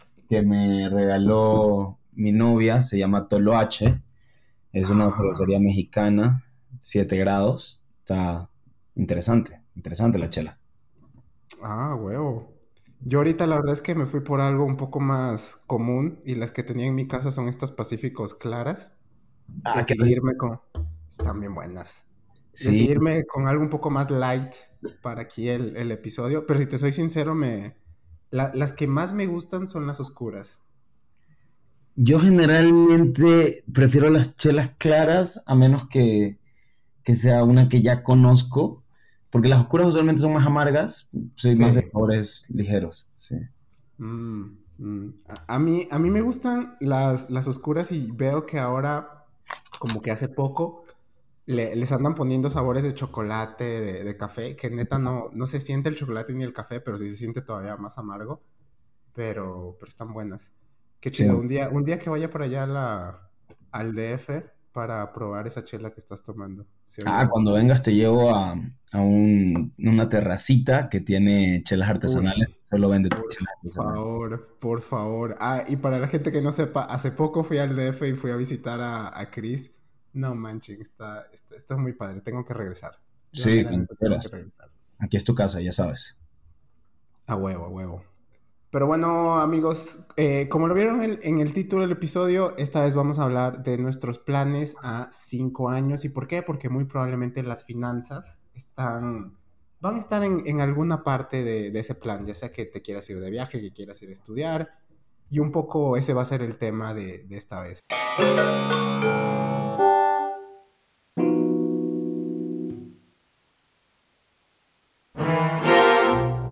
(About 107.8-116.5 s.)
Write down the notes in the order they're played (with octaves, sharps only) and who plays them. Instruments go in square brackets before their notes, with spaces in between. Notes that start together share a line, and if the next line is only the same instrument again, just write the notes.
[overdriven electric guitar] D#5 F#5 [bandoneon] D6 D#6
[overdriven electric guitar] C#3 G#3 [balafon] F#4 G#4 C5 [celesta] C#5
[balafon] A#4 D#5
A#4 C#6
[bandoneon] A2 E3 [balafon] A4 [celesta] D7
[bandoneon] D4 [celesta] G4 G5
[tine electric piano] F3 B3 D#4 F4 F#4
[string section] D#3 E3
B3 F4 G4 A4 A#4 C5
B1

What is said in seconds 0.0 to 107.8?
que me regaló mi novia, se llama Toloache. Es una ah. cervecería mexicana, 7 grados. Está interesante, interesante la chela. Ah, huevo. Yo ahorita la verdad es que me fui por algo un poco más común y las que tenía en mi casa son estas pacíficos claras. Ah, Decidirme con... Están bien buenas. Sí. Decidirme con algo un poco más light para aquí el, episodio. Pero si te soy sincero, me... las que más me gustan son las oscuras. Yo generalmente prefiero las chelas claras a menos que, que sea una que ya conozco porque las oscuras usualmente son más amargas, soy más de sabores ligeros, sí. Mm, mm. A, mí, a mí me gustan las, las oscuras y veo que ahora, como que hace poco, les andan poniendo sabores de chocolate, de, café, que neta no, no se siente el chocolate ni el café, pero sí se siente todavía más amargo. Pero, pero están buenas. Qué chido. Un, día, un día que vaya por allá la, al DF, para probar esa chela que estás tomando. ah, cuando vengas te llevo a, una terracita que tiene chelas artesanales. Solo vende Por favor, por favor. Ah, y para la gente que no sepa, hace poco fui al DF y fui a visitar a, Chris. No manches, está, está, es muy padre. Tengo que regresar. sí, cuando Aquí es tu casa, ya sabes. A huevo, a huevo. Pero bueno, amigos, eh, como lo vieron en, el título del episodio, esta vez vamos a hablar de nuestros planes a cinco años. ¿Y por qué? Porque muy probablemente las finanzas están, van a estar en, alguna parte de, ese plan, ya sea que te quieras ir de viaje, que quieras ir a estudiar. Y un poco ese va a ser el tema de, esta vez.